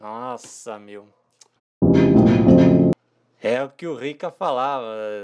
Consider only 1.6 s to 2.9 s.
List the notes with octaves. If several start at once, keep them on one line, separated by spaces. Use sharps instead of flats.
F1 F2 C#3 E3 G3
B1 A2 F3 A#3
F2 C#3 F#3 A3 C4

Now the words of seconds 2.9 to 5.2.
É o que o Rica falava.